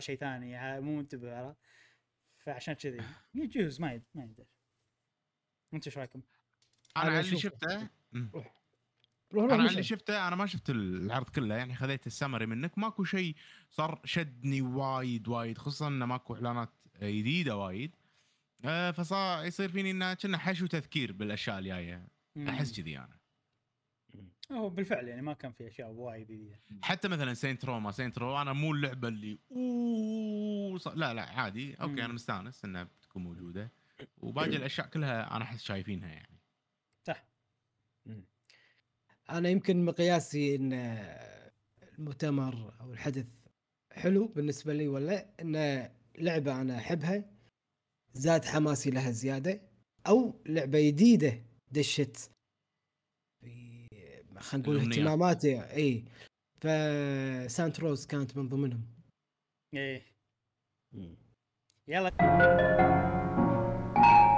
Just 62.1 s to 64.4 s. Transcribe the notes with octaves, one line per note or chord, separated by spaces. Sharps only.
F#2 C#3 F3 F5
C5
D#5
F#2 C#3 F3 F#5
A#2 F#3 C#4
A#2 F#3 C#4 G#5
A#5
G#5